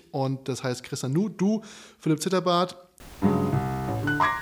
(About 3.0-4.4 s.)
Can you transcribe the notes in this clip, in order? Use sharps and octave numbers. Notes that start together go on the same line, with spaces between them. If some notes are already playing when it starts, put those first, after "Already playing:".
G2 C#3 F#3 G#3
C2
A1
D3 F#6
A#5 C6 D6 G#6 A#6